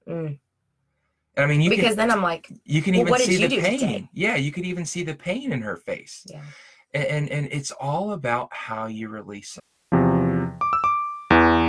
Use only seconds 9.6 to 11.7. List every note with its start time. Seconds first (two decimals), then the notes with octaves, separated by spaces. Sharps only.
9.92 E2 C3 F3
10.61 D6
10.73 E6
10.84 D6
11.30 E2 E3